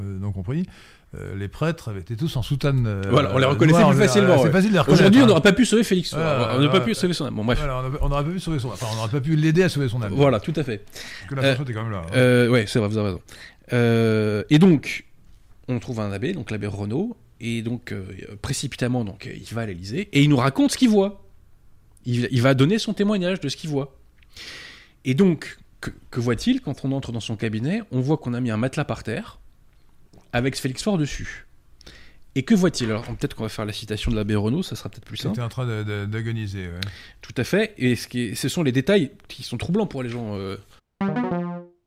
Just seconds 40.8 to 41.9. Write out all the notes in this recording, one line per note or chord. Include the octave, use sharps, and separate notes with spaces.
G3
D#3
B3
F#3
F3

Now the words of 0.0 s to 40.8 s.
non compris, euh, les prêtres avaient été tous en soutane. euh, Voilà, on les reconnaissait plus facilement, C'est ouais. facile de les reconnaître. Aujourd'hui, on hein. n'aurait pas pu sauver Félix Voilà, on n'aurait pas pu sauver son âme. Bon, bref. Voilà, on aurait- on n'aurait pas pu sauver son, enfin, on n'aurait pas pu l'aider à sauver son âme. Voilà, tout à fait. Parce que l'intention était quand même là. hein. Euh, ouais, c'est vrai, vous avez raison. Euh, et donc, on trouve un abbé, donc l'abbé Renaud, et donc euh, précipitamment, donc euh, il va à l'Élysée et il nous raconte ce qu'il voit. Il, il va donner son témoignage de ce qu'il voit. Et donc, que, que voit-il quand on entre dans son cabinet? On voit qu'on a mis un matelas par terre avec Félix Faure dessus. Et que voit-il? Alors, peut-être qu'on va faire la citation de l'abbé Renaud, ça sera peut-être plus simple. J'étais en train d'agoniser. ouais. Tout à fait. Et ce, qui est- ce sont les détails qui sont troublants pour les gens, euh,